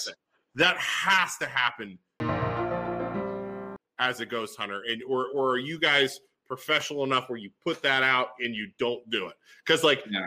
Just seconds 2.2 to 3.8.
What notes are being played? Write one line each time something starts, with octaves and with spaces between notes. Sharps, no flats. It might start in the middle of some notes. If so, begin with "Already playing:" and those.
Already playing: A#2 D#4
A#1
A#1
F4
F3
F4
C4
G3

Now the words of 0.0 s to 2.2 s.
to say that has to happen